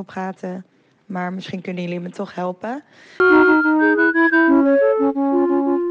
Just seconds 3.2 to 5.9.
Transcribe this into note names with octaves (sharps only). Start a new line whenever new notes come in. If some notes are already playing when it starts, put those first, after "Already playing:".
Already playing: F#4 F6
D#4
D#4
D#4
G#4 G6
E4 F#6
E4 G#6
E4 G6
C#4
C#5
A4
C#4
C#4
F4
C#4
F4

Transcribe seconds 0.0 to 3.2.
praten. Maar misschien kunnen jullie me toch helpen.